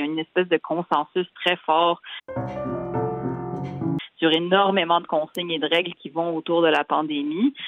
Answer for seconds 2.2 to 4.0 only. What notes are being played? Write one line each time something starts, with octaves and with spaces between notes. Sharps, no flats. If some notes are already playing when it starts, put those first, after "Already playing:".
C5
C2 C#5
D5
C3 F3
D#5
C2 A4
C3 F3
F#1
C#3 E3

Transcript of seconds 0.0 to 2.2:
une espèce de consensus très fort